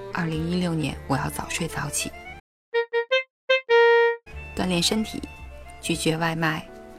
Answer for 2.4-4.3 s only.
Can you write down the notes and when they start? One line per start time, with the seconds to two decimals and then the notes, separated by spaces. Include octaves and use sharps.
2.74 A#4
2.94 A#4
3.12 C5
3.50 C5
3.70 A#4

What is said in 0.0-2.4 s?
二零一六年我要早睡早起，